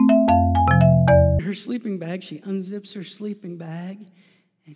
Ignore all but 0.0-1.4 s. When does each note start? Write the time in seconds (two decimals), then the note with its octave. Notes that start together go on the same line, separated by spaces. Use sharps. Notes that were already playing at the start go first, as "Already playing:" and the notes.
Already playing: A3 C4
0.09 E5
0.28 F2 F5
0.55 G#5
0.68 C3 F3
0.81 E5
1.08 E2 D5